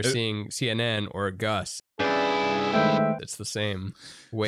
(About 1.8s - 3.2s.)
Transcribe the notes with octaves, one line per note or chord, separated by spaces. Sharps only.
G2 C#4 E4 G#4 B4 D5
D#3 G#3 A3 B4 C5 E5 G5